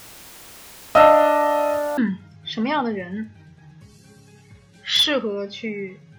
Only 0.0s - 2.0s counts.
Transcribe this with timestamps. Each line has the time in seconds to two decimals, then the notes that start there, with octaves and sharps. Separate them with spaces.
0.95 D4 D#5 F5 E6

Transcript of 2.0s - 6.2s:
什么样的人适合去